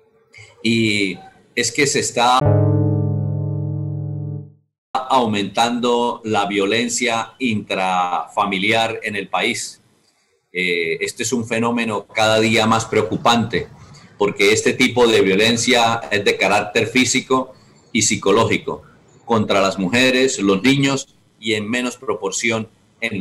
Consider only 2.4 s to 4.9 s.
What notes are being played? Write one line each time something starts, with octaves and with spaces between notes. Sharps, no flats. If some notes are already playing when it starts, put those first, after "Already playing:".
G#2 D3